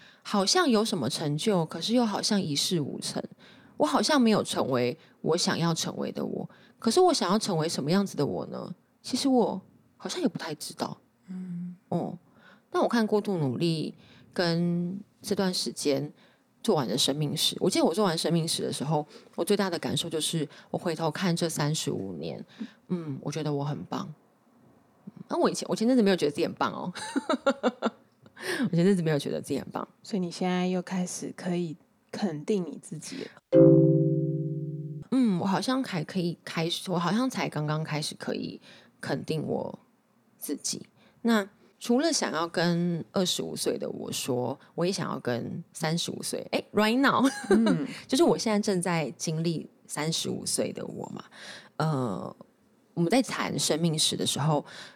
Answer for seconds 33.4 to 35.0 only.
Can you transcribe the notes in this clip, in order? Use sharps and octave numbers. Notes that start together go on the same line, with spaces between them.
D3 E3 C#4 E4 G4 C5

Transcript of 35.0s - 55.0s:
嗯，我好像还可以开始，我好像才刚刚开始可以肯定我自己。那 除了想要跟二十五岁的我说，我也想要跟三十五岁，哎，right now，就是我现在正在经历三十五岁的我嘛。呃，我们在谈生命史的时候，